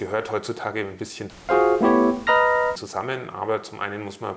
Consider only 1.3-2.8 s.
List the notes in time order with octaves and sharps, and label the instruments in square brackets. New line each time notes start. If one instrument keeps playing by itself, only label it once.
[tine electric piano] F4 F#4 G#4 C5 F5
A3 B3 E4 G4 C#5
B4 D#5 A#5 B5 F6 A#6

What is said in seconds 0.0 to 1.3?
gehört heutzutage ein bisschen